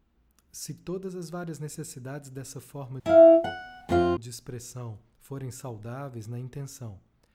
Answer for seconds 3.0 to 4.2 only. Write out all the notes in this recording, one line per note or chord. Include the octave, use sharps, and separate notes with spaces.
E4 F5
F#5
F2 C4 F4